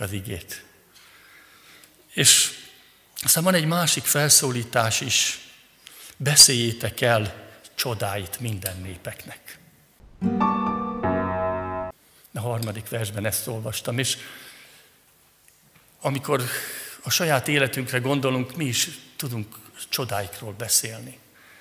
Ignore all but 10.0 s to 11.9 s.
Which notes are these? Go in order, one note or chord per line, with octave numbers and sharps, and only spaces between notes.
G3 A#3 B3
A5 C#6 D6
D6
F#2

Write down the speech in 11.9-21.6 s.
A harmadik versben ezt olvastam, és amikor a saját életünkre gondolunk, mi is tudunk csodáikról beszélni.